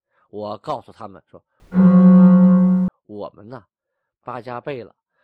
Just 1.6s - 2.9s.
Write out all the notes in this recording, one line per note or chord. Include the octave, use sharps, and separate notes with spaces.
F3 F#3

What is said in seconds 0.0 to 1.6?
我告诉他们说，